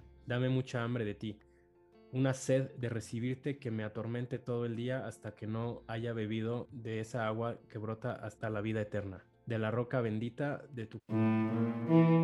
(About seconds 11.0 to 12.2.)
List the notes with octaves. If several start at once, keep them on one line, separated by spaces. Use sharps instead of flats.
A2
A#2
E3